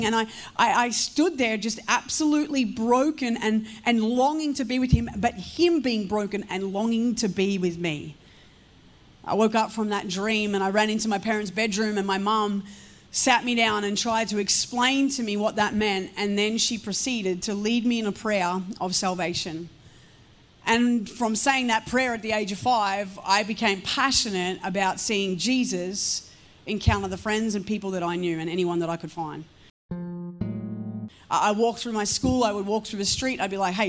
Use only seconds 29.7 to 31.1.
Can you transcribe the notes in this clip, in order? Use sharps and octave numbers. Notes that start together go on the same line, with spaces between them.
F3
A2 F#3 G#3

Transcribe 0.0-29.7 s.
And I, I, I stood there just absolutely broken and, and longing to be with him, but him being broken and longing to be with me. I woke up from that dream and I ran into my parents' bedroom, and my mom sat me down and tried to explain to me what that meant. And then she proceeded to lead me in a prayer of salvation. And from saying that prayer at the age of five, I became passionate about seeing Jesus encounter the friends and people that I knew and anyone that I could find.